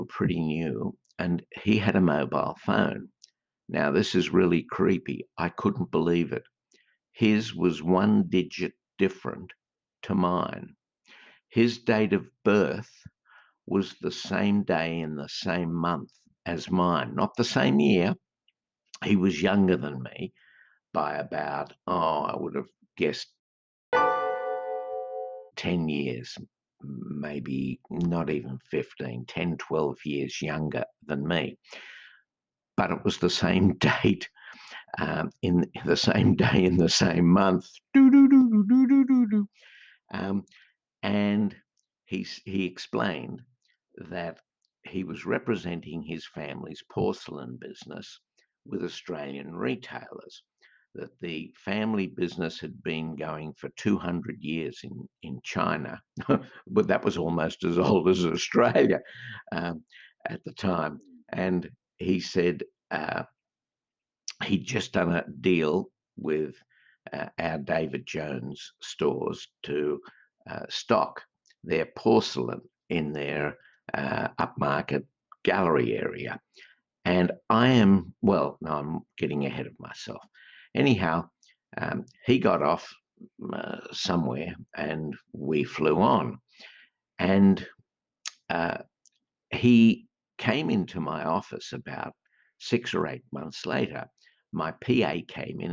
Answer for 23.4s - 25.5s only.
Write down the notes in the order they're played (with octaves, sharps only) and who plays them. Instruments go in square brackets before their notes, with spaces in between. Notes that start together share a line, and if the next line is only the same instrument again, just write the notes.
[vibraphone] A4 C5 F#5 [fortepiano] B4 A5 D6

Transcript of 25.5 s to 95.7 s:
10 years, maybe not even 15, 10, 12 years younger than me. but it was the same date um, in the same day in the same month. Um, and he, he explained that he was representing his family's porcelain business with Australian retailers. That the family business had been going for 200 years in, in China, but that was almost as old as Australia um, at the time. And he said uh, he'd just done a deal with uh, our David Jones stores to uh, stock their porcelain in their uh, upmarket gallery area. And I am, well, no, I'm getting ahead of myself. Anyhow, um, he got off uh, somewhere and we flew on. And uh, he came into my office about six or eight months later my PA came in